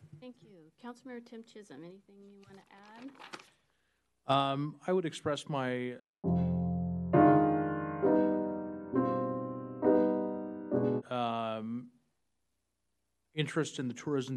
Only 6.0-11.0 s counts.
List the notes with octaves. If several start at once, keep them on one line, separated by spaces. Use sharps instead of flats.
F2 C3 F3
D#3 G#3 D4 F4
G3 B3 D#4
B2 G3 C4 F4
G3 B3 D#4
B2 G#3 D4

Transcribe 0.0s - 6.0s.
Thank you. Councilmember Tymczyszyn, anything you want to add? Um, I would express my